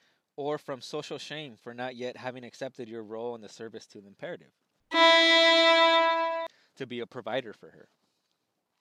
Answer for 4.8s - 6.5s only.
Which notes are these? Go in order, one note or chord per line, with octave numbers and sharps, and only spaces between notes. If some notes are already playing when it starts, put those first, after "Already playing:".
E4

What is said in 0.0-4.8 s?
or from social shame for not yet having accepted your role in the service to the imperative